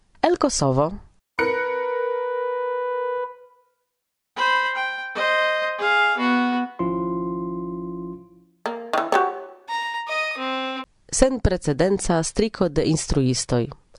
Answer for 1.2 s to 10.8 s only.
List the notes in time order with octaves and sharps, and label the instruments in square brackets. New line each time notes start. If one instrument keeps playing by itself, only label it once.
[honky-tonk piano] A#4 F#6 C#7 [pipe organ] B4
[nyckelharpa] C5 B5
G5
C5 D#5
G#4 F5
B3 F#4
[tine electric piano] G#1 F3 C#4 E4 F4 C6
[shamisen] A#3
D#3 E3
F#4 G4 C#5
[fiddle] A#5
D#5 D#6
C4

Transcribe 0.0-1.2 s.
el Kosovo